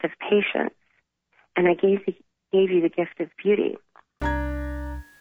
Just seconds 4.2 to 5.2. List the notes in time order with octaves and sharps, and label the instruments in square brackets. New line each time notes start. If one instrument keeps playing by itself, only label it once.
[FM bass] C2 [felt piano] D4 A#5 G#6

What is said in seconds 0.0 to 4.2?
of patience and I gave, the, gave you the gift of beauty.